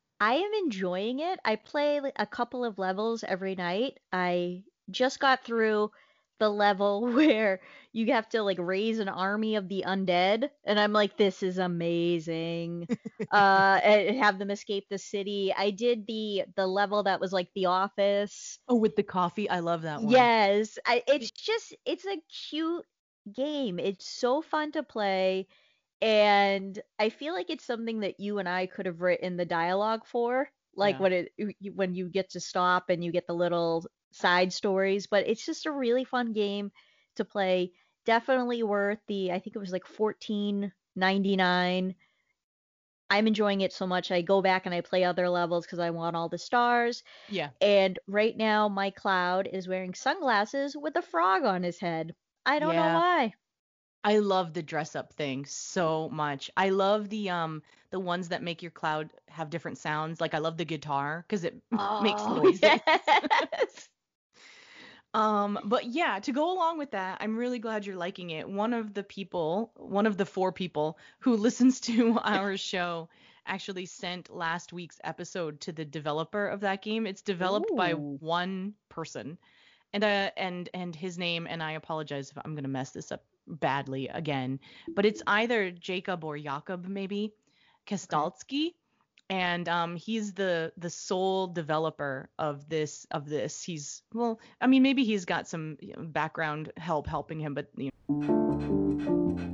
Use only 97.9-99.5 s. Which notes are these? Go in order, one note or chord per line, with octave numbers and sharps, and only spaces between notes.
D3
A3 D4 F4
D2
D3 G3 D4
D3
F3 D4 F4 D5
F2